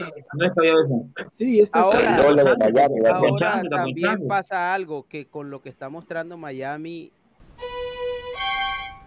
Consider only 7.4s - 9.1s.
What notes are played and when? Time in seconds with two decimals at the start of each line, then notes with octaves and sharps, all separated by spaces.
7.59 B4
8.35 G5 C#6 G6 C7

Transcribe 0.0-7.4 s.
No es todavía eso. Sí, este Ahora- es El doble de Miami. Ahora también pasa algo que con lo que está mostrando Miami,